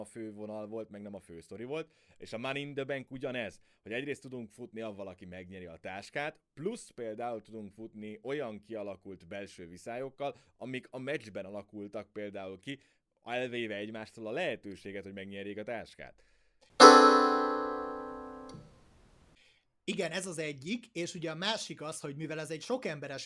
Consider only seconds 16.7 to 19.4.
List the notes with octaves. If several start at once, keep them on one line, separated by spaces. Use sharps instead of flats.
C4 D4 F#4 G#4 A4 B4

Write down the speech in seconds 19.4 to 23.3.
Igen, ez az egyik, és ugye a másik az, hogy mivel ez egy sok emberes